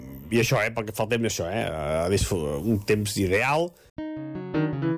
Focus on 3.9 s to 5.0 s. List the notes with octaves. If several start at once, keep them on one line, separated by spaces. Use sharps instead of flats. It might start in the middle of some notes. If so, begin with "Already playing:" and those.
D#4
C#3
F#3
D#3 D4
C#3
E3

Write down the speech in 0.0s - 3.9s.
I això, eh, pel que fa al temps, això, eh, un temps ideal,